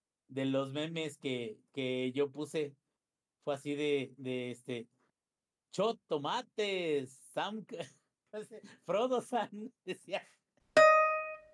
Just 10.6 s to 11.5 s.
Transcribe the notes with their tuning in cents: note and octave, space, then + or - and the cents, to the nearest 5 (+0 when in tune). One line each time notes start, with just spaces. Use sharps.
D#5 +5